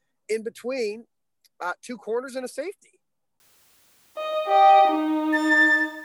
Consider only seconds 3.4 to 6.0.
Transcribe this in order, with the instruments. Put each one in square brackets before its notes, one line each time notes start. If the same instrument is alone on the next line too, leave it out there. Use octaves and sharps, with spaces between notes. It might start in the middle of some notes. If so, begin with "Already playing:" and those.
[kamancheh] D#5
G4 D#5
D#4
[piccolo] A6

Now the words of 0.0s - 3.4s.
in between uh, two corners and a safety.